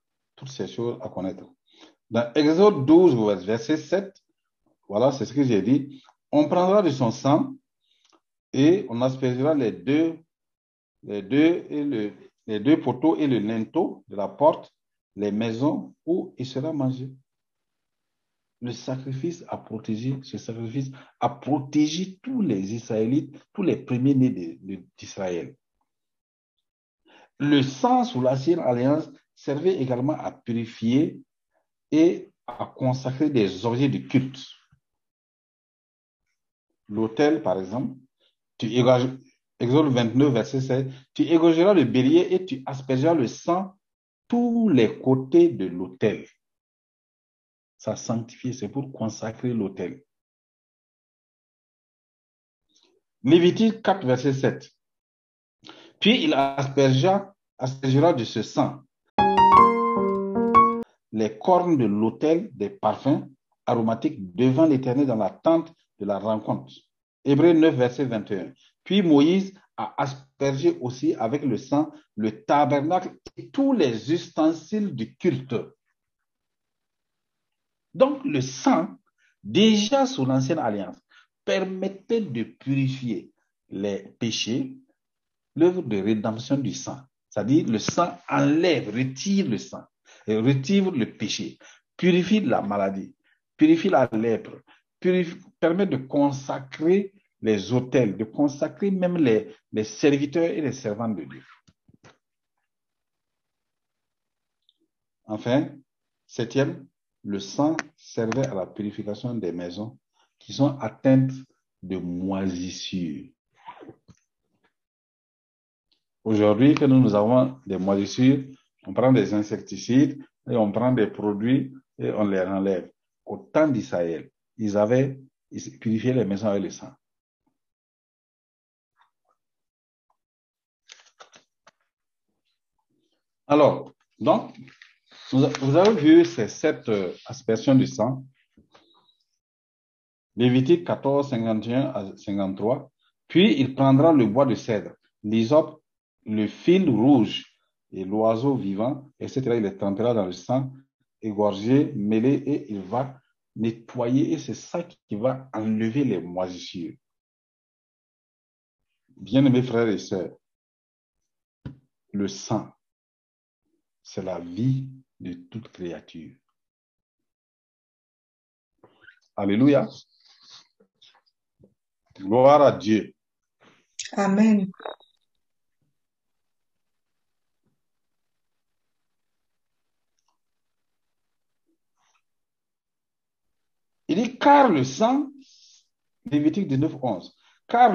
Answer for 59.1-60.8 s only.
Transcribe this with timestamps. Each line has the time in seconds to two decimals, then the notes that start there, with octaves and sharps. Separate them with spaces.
59.18 G3 G#5
59.37 A#5
59.52 C#6
59.57 A#3 C6
59.96 G3
60.35 A#3
60.55 C#6